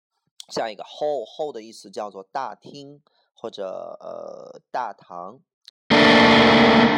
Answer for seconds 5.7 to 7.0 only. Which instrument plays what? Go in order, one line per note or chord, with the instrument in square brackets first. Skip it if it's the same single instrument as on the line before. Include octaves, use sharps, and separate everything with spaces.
[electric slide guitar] A3 A#3 D4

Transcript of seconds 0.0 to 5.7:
下一个 hall，hall 的意思叫做大厅 或者呃大堂。